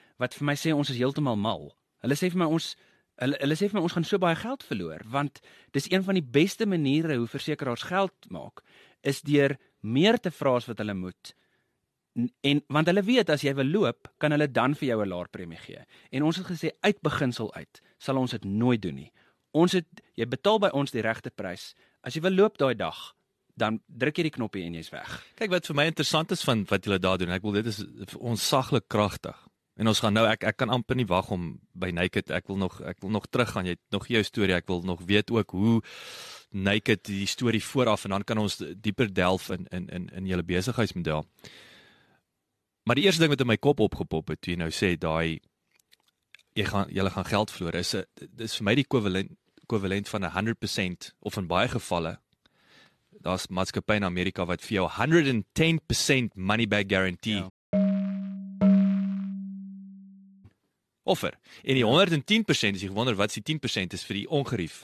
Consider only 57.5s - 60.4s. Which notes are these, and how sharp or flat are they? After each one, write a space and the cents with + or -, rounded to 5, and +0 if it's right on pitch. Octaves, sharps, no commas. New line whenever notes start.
G3 -25
G3 -20